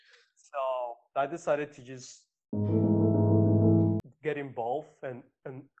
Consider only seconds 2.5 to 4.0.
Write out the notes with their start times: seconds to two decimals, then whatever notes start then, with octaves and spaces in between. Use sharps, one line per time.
2.53 G#2
2.68 E3 A3
2.83 G#2
3.00 E3 A3
3.14 G#2
3.30 E3 A3
3.46 G#2
3.61 E3 A3